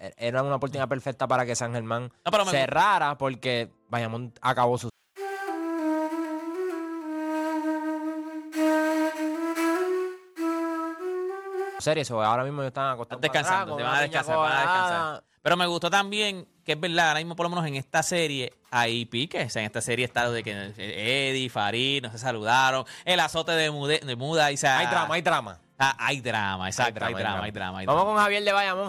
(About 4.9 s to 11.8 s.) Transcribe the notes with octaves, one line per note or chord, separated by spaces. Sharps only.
G4
E4
D#4
E4
D#4
E4
F#4
E4
D#4
D#4
D#4
E4
E4
F#4
E4
F#4
G4
F#4
G4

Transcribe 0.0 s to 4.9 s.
era una oportunidad perfecta para que San Germán No, me cerrara porque Bayamón acabó su